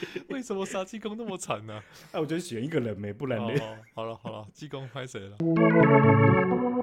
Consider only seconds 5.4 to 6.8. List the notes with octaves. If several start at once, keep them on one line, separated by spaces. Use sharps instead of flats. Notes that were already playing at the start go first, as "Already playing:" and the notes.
Already playing: E3
A3 C#5
B4
C#3 A4 C#5
A2
F#3
B3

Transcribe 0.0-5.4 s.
为什么杀鸡公那么惨呢？哎，我觉得选一个人没，不然呢？好了好了，鸡公拍谁了？